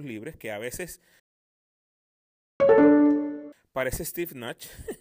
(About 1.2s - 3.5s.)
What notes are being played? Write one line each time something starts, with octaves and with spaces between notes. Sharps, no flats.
C#5
A4
D4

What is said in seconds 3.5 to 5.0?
parece Steve Nash